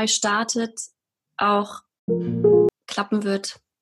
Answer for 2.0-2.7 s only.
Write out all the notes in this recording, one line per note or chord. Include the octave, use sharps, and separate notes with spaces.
F3 A#4
A#2
G#3 G#4
F4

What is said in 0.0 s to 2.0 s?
startet, auch